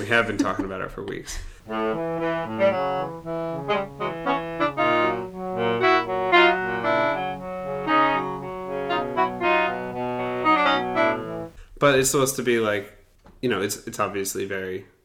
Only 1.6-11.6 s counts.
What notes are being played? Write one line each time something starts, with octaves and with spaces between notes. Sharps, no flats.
A2
E3
E3
A2
G3
C#3 F#3
E3
E3
C#3
G#3
C#3 G3
E3 F#3 G#3
E3 B3 C#4
C#3
D4 E4
A#2 D#4 F4
F#3
F#3
A#2
A#2 E4 F#4
F#3
F#3 D#4 F4
A#2
C#3 D4 E4
F#3
F#3
C#3
C#3 C#4 D#4
F#3
F#3
C#3
B2 D#4 F4
F#3 E4 F#4
F#3 D#4 F4
B2
B2
F#3
F#3 D#4
D4
B2 C#4 D#4
A2 D4 E4
E3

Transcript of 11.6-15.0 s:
but it's supposed to be like you know it's it's obviously very